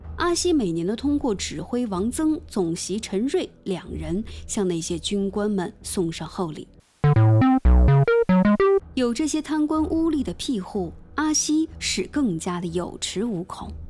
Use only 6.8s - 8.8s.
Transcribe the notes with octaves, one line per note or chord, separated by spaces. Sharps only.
D3
A2
C4
B1
C#3
A#4
F#3
G#3
G4